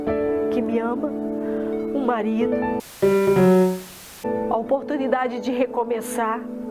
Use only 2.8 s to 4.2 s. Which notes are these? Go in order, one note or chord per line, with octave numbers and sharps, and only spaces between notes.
G3
G3
F#3